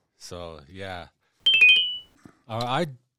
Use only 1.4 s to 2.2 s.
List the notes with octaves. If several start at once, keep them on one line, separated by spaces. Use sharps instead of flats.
G7
E7
D#7
G7
F#7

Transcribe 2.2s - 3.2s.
uh, I